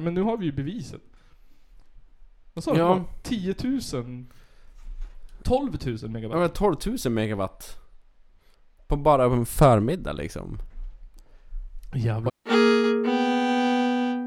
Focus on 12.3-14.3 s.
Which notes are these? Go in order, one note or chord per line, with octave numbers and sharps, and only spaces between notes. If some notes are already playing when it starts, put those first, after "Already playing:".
A#3 G#4
B3 G5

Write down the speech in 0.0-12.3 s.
Men nu har vi ju beviset. Vad sa Ja. du? 10 000? 12 000 Det megawatt? var 12 000 megawatt. På bara en förmiddag liksom. Jävlar.